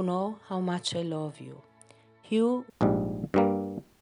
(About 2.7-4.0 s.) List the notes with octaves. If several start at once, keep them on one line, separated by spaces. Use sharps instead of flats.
A#1 G#2 G3
G2 G3 A#3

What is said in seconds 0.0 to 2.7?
know how much I love you. You